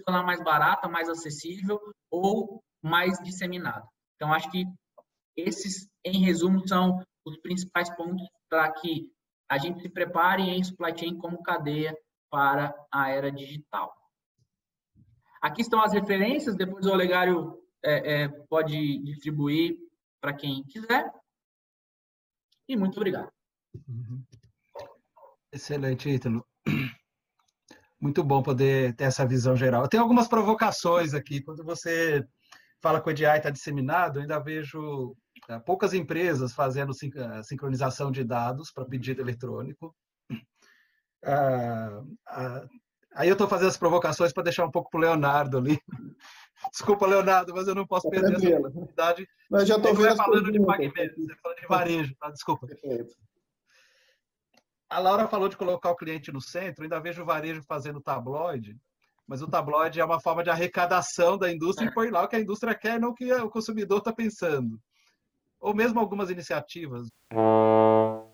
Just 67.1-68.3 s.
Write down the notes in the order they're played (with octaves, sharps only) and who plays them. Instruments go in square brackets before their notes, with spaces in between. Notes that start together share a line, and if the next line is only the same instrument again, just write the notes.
[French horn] A2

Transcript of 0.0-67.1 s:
tornar mais barata, mais acessível ou mais disseminada. Então, acho que esses, em resumo, são os principais pontos para que a gente se prepare em supply chain como cadeia para a era digital. Aqui estão as referências, depois o Olegário é, é, pode distribuir para quem quiser. E muito obrigado. Uhum. Excelente, Ítalo. Muito bom poder ter essa visão geral. Tem algumas provocações aqui. Quando você fala que o EDI está disseminado, eu ainda vejo é, poucas empresas fazendo sincronização de dados para pedido eletrônico. Ah, ah, aí eu estou fazendo as provocações para deixar um pouco para o Leonardo ali. Desculpa, Leonardo, mas eu não posso tá perder essa oportunidade. Mas já estou vendo. falando de pagamento, você falando de varejo, tá? Desculpa. Perfeito. A Laura falou de colocar o cliente no centro, ainda vejo o varejo fazendo tabloide, mas o tabloide é uma forma de arrecadação da indústria e põe lá o que a indústria quer, não o que o consumidor está pensando. Ou mesmo algumas iniciativas